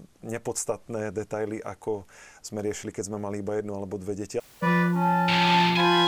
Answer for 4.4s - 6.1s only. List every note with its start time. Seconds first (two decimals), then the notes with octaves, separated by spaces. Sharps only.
4.62 F3 B4 D5
4.95 C#4 A5
5.29 A2 C3
5.77 F4 C5 G#5 A5 B5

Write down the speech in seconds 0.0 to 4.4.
nepodstatné detaily, ako sme riešili, keď sme mali iba jedno alebo dve deti.